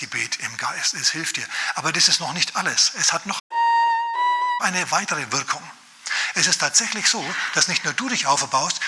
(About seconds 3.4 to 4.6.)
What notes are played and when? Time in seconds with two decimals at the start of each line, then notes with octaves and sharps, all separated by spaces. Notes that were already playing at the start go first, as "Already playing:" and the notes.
3.53 A#5
4.15 B5